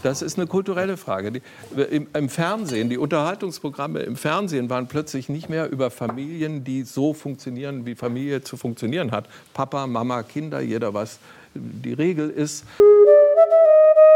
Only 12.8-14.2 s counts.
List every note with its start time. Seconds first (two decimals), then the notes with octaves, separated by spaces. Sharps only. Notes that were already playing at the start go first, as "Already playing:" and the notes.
Already playing: G#4
13.06 D5
13.36 E5
13.51 E5
13.65 D#5
13.96 D#5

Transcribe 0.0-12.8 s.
Das ist eine kulturelle Frage. Die, im, Im Fernsehen, die Unterhaltungsprogramme im Fernsehen waren plötzlich nicht mehr über Familien, die so funktionieren, wie Familie zu funktionieren hat. Papa, Mama, Kinder, jeder was die Regel ist,